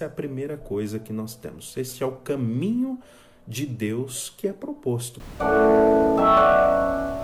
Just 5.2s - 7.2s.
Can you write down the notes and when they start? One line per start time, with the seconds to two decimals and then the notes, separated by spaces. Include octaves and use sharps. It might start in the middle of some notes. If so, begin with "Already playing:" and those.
5.40 F#2 E3 A3 D5 F#5
6.17 B2 F#3 C#4 E5 G5
6.37 D5 F#5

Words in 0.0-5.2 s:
é a primeira coisa que nós temos. Este é o caminho de Deus que é proposto